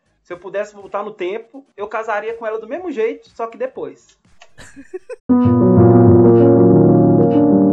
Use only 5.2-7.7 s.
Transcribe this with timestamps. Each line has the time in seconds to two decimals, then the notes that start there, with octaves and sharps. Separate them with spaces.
5.29 B3
5.45 A#2
5.61 F#3
5.76 A#2
5.93 B3
6.08 A#2
6.24 A#3
6.40 C#4
6.56 F#3
6.71 D#3
6.87 A#3
7.03 C#4
7.18 A#3
7.34 D4
7.50 G3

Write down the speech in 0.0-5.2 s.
se eu pudesse voltar no tempo, eu casaria com ela do mesmo jeito, só que depois.